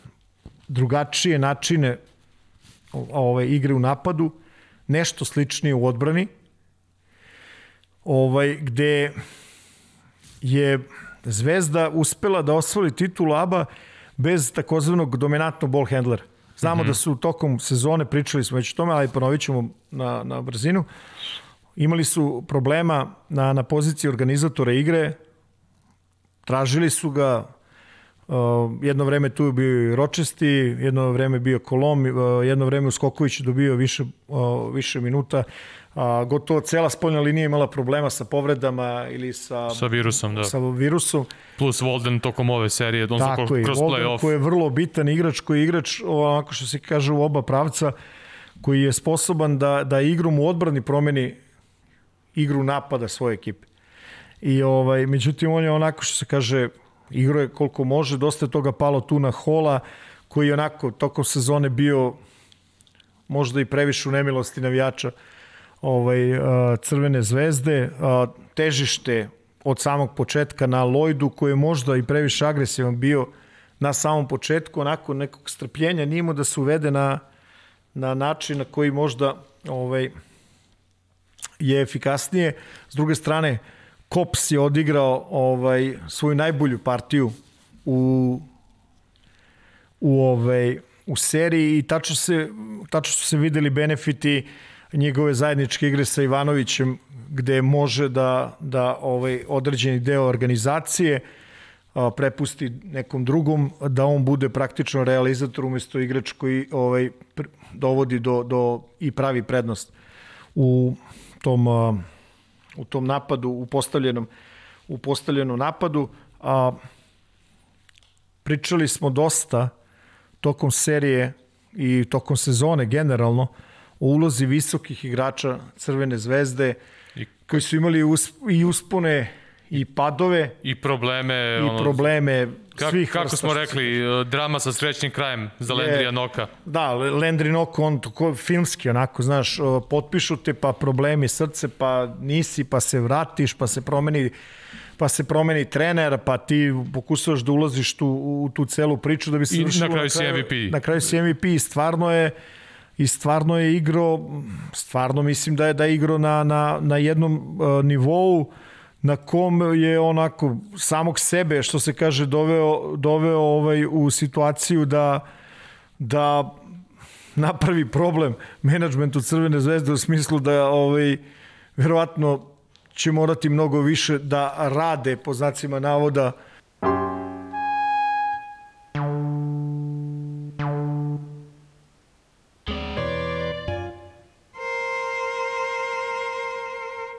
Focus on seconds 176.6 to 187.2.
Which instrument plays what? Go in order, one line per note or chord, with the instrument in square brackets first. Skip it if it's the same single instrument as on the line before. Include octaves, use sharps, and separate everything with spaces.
[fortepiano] F#2 G4 C6
[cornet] G#5
[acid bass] D3
D3
[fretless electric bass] D2 C4 [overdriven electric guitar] G#3 D5
[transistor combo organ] E2 B4 C6 [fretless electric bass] B2 [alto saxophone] C#5 [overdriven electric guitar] D5
[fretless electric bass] F#2 [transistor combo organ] F4 [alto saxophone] G#5
[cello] A#4 C5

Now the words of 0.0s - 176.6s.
drugačije načine ove igre u napadu nešto sličnije u odbrani, ovaj, gde je Zvezda uspela da osvoji titul ABA bez takozvanog dominantnog ball handlera. Znamo mm -hmm. da su tokom sezone, pričali smo već o tome, ali ponovit ćemo na, na brzinu, imali su problema na, na poziciji organizatora igre, tražili su ga, Uh, jedno vreme tu je bio i Ročesti, jedno vreme bio Kolom, uh, jedno vreme u Skoković dobio više, uh, više minuta. A, gotovo cela spoljna linija imala problema sa povredama ili sa, sa virusom, da. Sa virusom. Plus Volden tokom ove serije, on Tako je, kroz play-off. koji je vrlo bitan igrač, koji je igrač, onako što se kaže, u oba pravca, koji je sposoban da, da igrom u odbrani promeni igru napada svoje ekipe. I ovaj, međutim, on je onako što se kaže, igro je koliko može, dosta je toga palo tu na Hola, koji je onako tokom sezone bio možda i previše u nemilosti navijača ovaj, Crvene zvezde. Težište od samog početka na Lojdu, koji je možda i previše agresivan bio na samom početku, onako nekog strpljenja nimo da se uvede na, na način na koji možda ovaj, je efikasnije. S druge strane, Kops je odigrao ovaj svoju najbolju partiju u u ovaj u seriji i tačno se tačno su se videli benefiti njegove zajedničke igre sa Ivanovićem gde može da da ovaj određeni deo organizacije a, prepusti nekom drugom da on bude praktično realizator umesto igrač koji ovaj dovodi do do i pravi prednost u tom a, u tom napadu, u postavljenom, u postavljenom napadu. A, pričali smo dosta tokom serije i tokom sezone generalno o ulozi visokih igrača Crvene zvezde I, koji su imali usp, i uspone i padove i probleme i ono, probleme Kak, svih kako smo rekli e, drama sa srećnim krajem za Lendrija Noka da Lendri Nok on to filmski onako znaš potpišu te pa problemi srce pa nisi pa se vratiš pa se promeni pa se promeni trener, pa ti pokušavaš da ulaziš tu, u tu celu priču da bi se I na kraju si MVP. Na kraju si MVP i stvarno je i stvarno je igro stvarno mislim da je da je igro na, na, na jednom uh, nivou uh, na kom je onako samog sebe, što se kaže, doveo, doveo ovaj, u situaciju da, da napravi problem menadžmentu Crvene zvezde u smislu da ovaj, verovatno će morati mnogo više da rade po znacima navoda